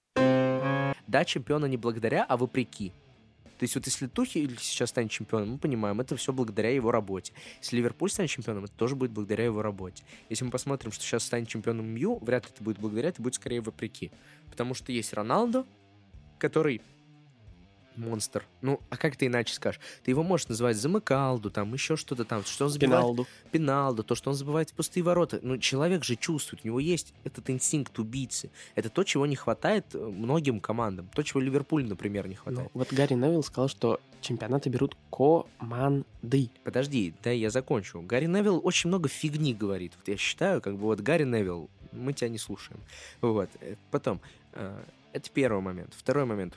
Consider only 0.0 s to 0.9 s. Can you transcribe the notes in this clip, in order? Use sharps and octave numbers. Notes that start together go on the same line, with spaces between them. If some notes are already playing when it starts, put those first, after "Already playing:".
C3 C4 C5
C#3